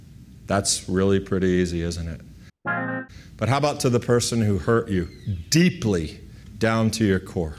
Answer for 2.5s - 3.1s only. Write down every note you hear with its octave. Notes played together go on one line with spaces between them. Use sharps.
A#2 F3 G#3 C#4 F4
C4
C4